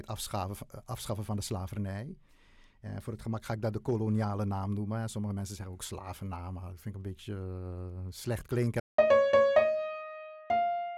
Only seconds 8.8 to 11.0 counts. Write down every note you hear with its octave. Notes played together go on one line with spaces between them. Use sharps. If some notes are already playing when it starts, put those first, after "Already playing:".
D#5
C#5
C#5
D#5
F5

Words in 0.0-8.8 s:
het afschaffen, afschaffen van de slavernij. En voor het gemak ga ik dat de koloniale naam noemen. Sommige mensen zeggen ook slavennaam. Maar dat vind ik een beetje eh, slecht klinken.